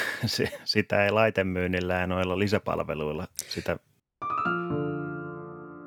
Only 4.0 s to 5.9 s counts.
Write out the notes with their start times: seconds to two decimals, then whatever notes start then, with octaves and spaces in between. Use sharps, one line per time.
4.22 D6
4.30 D#6
4.38 E6
4.45 F3 F6
4.70 D3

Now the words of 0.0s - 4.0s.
se, sitä ei laitemyynnillä ja noilla lisäpalveluilla sitä